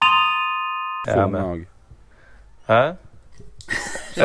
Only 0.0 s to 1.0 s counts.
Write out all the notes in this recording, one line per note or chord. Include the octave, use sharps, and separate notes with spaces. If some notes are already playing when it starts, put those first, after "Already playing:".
A#5 C6 D#6 A6 D#7 F7